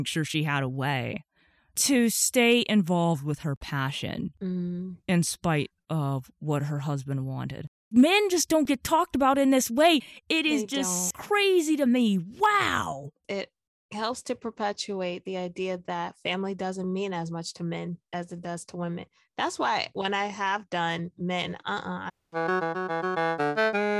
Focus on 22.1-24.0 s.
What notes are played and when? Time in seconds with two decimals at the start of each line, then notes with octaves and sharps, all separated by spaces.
22.34 E3
22.48 F#3
22.61 E3
22.75 F#3
22.89 E3
23.03 F#3
23.16 E3
23.39 D3
23.56 A3
23.74 G#3